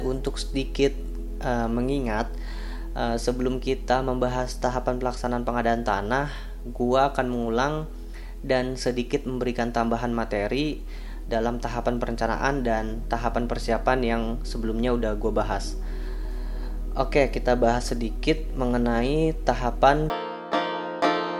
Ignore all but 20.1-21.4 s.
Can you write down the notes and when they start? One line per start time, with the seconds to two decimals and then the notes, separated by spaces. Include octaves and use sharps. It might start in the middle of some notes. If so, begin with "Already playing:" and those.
Already playing: F3 A#3 D#4 A4
20.52 F3 A#3 D#4 A4
21.02 F3 A#3 D#4 A4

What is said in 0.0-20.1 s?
untuk sedikit uh, mengingat, uh, sebelum kita membahas tahapan pelaksanaan pengadaan tanah, gue akan mengulang dan sedikit memberikan tambahan materi dalam tahapan perencanaan dan tahapan persiapan yang sebelumnya udah gue bahas. Oke, kita bahas sedikit mengenai tahapan